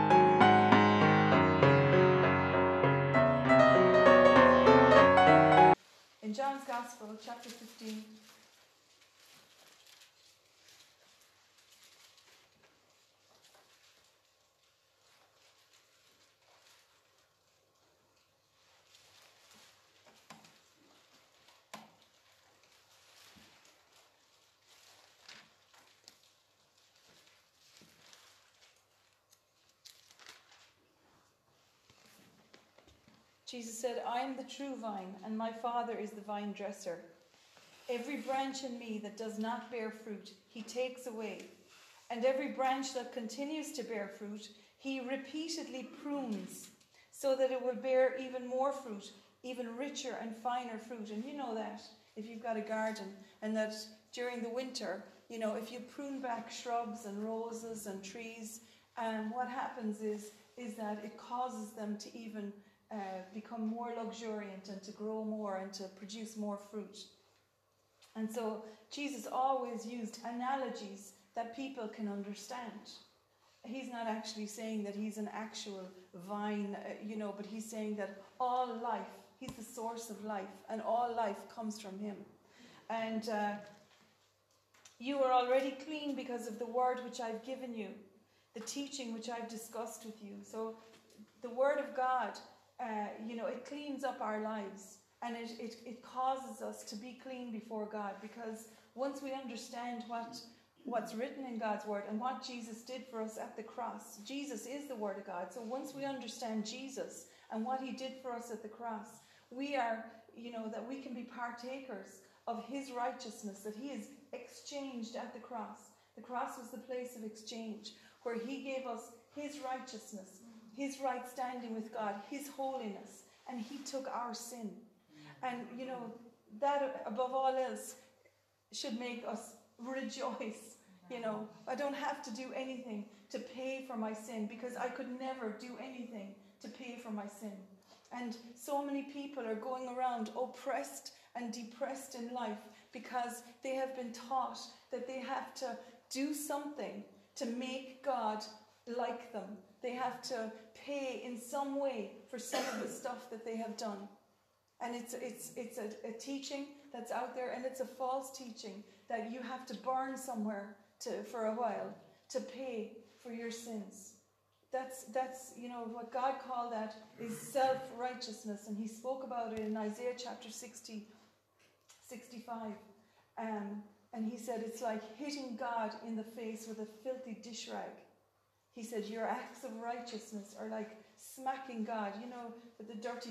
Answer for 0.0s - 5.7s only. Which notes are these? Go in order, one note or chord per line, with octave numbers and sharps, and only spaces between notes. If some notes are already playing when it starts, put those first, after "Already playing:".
Already playing: G#2 D#3 G#5 A5
F#3 G#5
G#2 F#5
G#2
D#3
F#2
C#3
F#3
F#2
F#2
C#3
E2 E5
C3 E5
D#5
F#3
D#5
E2 C#5
C#5
E2 C5
C3 A4
D#5
F#2 C#5
F#5
D#3 E5
F#5
F#3 G#5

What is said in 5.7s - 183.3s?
In John's Gospel, chapter 15. Jesus said, I am the true vine, and my Father is the vine dresser. Every branch in me that does not bear fruit, he takes away. And every branch that continues to bear fruit, he repeatedly prunes, so that it will bear even more fruit, even richer and finer fruit. And you know that if you've got a garden, and that during the winter, you know, if you prune back shrubs and roses and trees, um, what happens is is that it causes them to even uh, become more luxuriant and to grow more and to produce more fruit. And so Jesus always used analogies that people can understand. He's not actually saying that he's an actual vine, uh, you know, but he's saying that all life, he's the source of life, and all life comes from him. And uh, you are already clean because of the word which I've given you, the teaching which I've discussed with you. So the word of God uh, you know, it cleans up our lives and it, it, it causes us to be clean before God because once we understand what what's written in God's word and what Jesus did for us at the cross. Jesus is the word of God. So once we understand Jesus and what he did for us at the cross, we are, you know, that we can be partakers of his righteousness that he has exchanged at the cross. The cross was the place of exchange where he gave us his righteousness his right standing with God, his holiness, and he took our sin. And, you know, that above all else should make us rejoice. You know, I don't have to do anything to pay for my sin because I could never do anything to pay for my sin. And so many people are going around oppressed and depressed in life because they have been taught that they have to do something to make God like them. They have to pay in some way for some of the stuff that they have done. And it's, it's, it's a, a teaching that's out there, and it's a false teaching that you have to burn somewhere to, for a while to pay for your sins. That's, that's, you know, what God called that is self righteousness. And he spoke about it in Isaiah chapter 60, 65. Um, and he said it's like hitting God in the face with a filthy dish rag. He said, Your acts of righteousness are like smacking God, you know, with the dirty